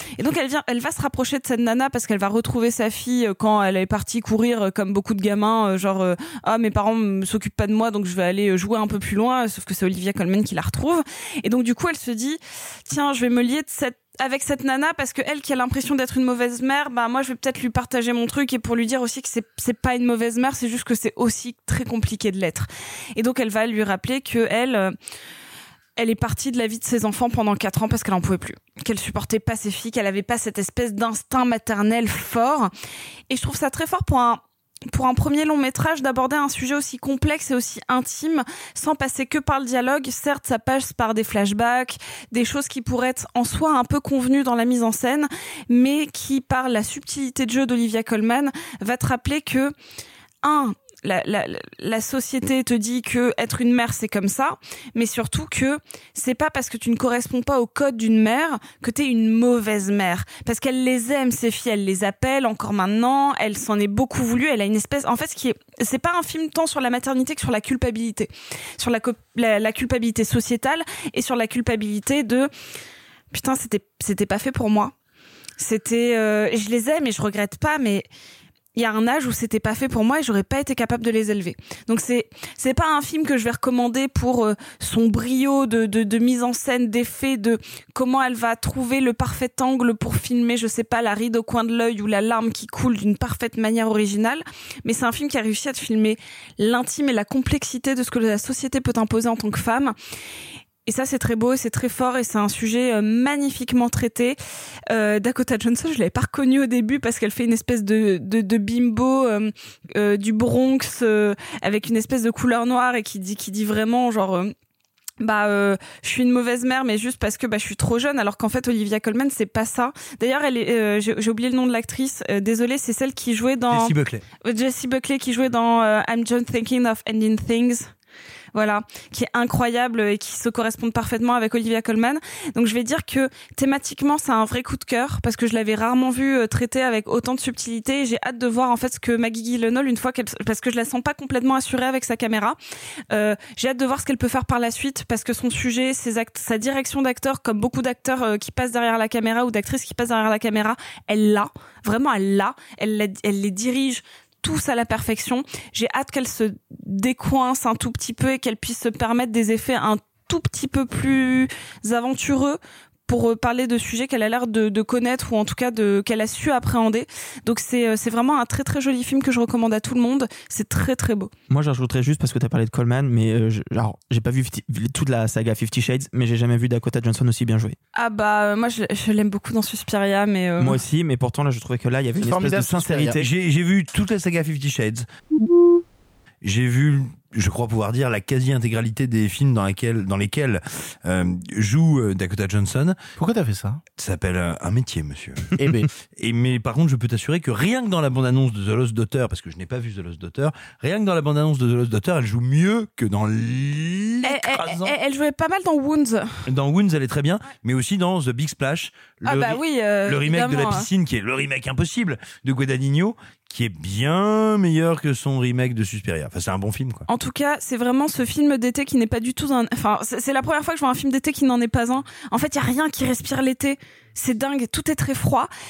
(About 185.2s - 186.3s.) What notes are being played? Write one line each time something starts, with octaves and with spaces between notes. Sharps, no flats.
D#4
A3
F4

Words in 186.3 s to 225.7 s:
J'ai vu, je crois pouvoir dire, la quasi-intégralité des films dans, lesquels, dans lesquels euh, joue euh, Dakota Johnson. Pourquoi t'as fait ça? Ça s'appelle euh, un métier, monsieur. Eh ben. Et mais par contre, je peux t'assurer que rien que dans la bande-annonce de The Lost Daughter, parce que je n'ai pas vu The Lost Daughter, rien que dans la bande-annonce de The Lost Daughter, elle joue mieux que dans elle, l'écrasant. elle- elle jouait pas mal dans Wounds. Dans Wounds, elle est très bien, mais aussi dans The Big Splash, le, Ah bah oui, euh, le remake de la hein. piscine, qui est le remake impossible de Guadagnino, qui est bien meilleur que son remake de Suspiria. Enfin, c'est un bon film, quoi. En tout cas, c'est vraiment ce film d'été qui n'est pas du tout un. Enfin, c'est la première fois que je vois un film d'été qui n'en est pas un. En fait, il y a rien qui respire l'été. C'est dingue. Tout est très froid,